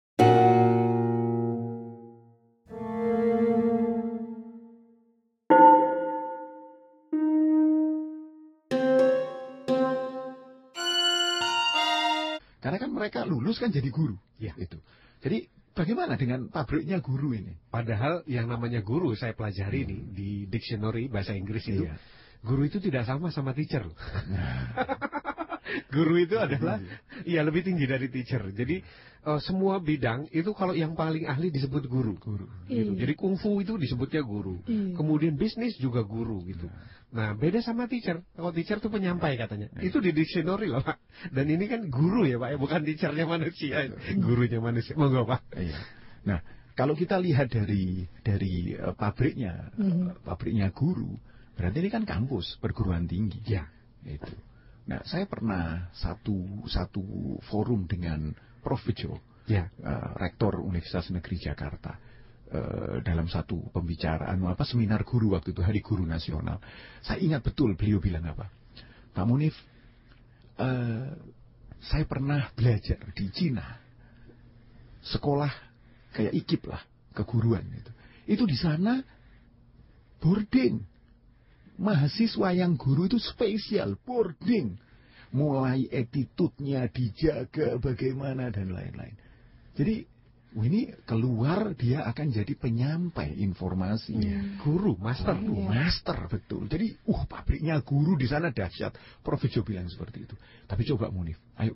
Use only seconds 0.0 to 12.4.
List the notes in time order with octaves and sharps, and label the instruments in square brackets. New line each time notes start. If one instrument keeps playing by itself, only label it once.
[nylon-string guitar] A#2 F#4
[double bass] A3 A#3
[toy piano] D#4 C5
[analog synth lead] D#4
[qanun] C4
C#5
C4
[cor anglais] F4 [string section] F#6
[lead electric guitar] A#5
[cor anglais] D#4 [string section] F5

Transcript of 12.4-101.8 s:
Karena kan mereka lulus kan jadi guru. Ya. Itu. Jadi bagaimana dengan pabriknya guru ini? Padahal yang namanya guru saya pelajari nih di dictionary bahasa Inggris itu, Iya. guru itu tidak sama sama teacher. loh. guru itu adalah iya lebih tinggi dari teacher. Jadi eh, semua bidang itu kalau yang paling ahli disebut guru. Guru. Gitu. Iya. Jadi kungfu itu disebutnya guru. Iya. Kemudian bisnis juga guru gitu. Nah, beda sama teacher. Kalau teacher itu penyampai katanya. Itu di dictionary loh, Pak. Dan ini kan guru ya, Pak, ya, bukan teachernya manusia, gurunya manusia. Monggo, Pak. Iya. Nah, kalau kita lihat dari dari eh, pabriknya, eh, pabriknya guru, berarti ini kan kampus perguruan tinggi. Ya. Itu. Nah, saya pernah satu satu forum dengan Prof Bejo, Ya. eh, rektor Universitas Negeri Jakarta. eh, dalam satu pembicaraan apa seminar guru waktu itu Hari Guru Nasional. Saya ingat betul beliau bilang apa. Pak Munif, eh, saya pernah belajar di Cina sekolah kayak ikip lah keguruan itu. Itu di sana boarding. Mahasiswa yang guru itu spesial boarding. Mulai attitude-nya dijaga bagaimana dan lain-lain. Jadi ini keluar dia akan jadi penyampai informasinya. Guru, master. Guru, master betul. Jadi, uh pabriknya guru di sana dahsyat. Prof Jo bilang seperti itu. Tapi coba Munif, ayo